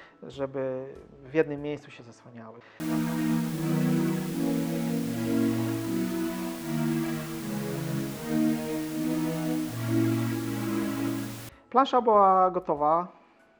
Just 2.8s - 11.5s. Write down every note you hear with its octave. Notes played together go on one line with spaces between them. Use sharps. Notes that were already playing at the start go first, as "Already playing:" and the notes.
Already playing: E3 A#3 D#4
D#3 F#3 B3 E4
E3 A#3 C#4
A#2 A#3 C#4 E4
F#3 B3 E4
D#3 A#3 E4
C#3 E3 G#3
D#3 A#3 D#4
E3 B3 D#4
A#2 A#3 C#4 E4
A#2 G#3 C#4 E4